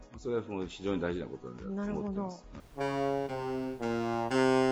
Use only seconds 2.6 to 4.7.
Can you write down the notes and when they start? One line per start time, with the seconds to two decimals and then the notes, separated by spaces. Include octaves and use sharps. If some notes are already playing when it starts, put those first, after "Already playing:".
2.77 C#3
3.28 C3
3.79 A#2
4.30 C3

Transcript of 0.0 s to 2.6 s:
い、それは非常に大事なことなんだと思ってます。